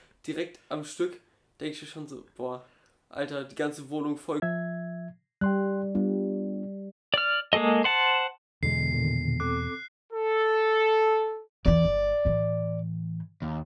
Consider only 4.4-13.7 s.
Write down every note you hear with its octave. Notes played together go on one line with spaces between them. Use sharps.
F3 E5 G#6
G3 G5 C6 F#6
G3 B3 D4 F4
D5 F6
G#3 A#3 G#4 A4 D#5
C5 F#5 A5
E2 B2 D3 G#3 C7
A#2 D3 D#3
C4 A4 D6 F#6
A4
E2 E3 D5
G1
A2 E3
D#2